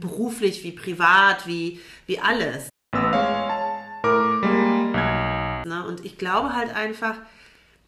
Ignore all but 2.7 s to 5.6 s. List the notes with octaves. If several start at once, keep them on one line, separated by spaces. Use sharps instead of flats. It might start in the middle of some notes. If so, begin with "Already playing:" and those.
A1 B3 E6
G#3 C#5 F5
A5
A2 A#4 D6
G3 G#3 A#3
B1 G#6